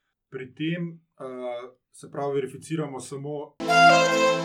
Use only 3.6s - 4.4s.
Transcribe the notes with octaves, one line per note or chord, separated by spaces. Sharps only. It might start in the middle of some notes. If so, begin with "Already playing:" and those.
Already playing: E3 A3 C4 E4
F5
C5
C5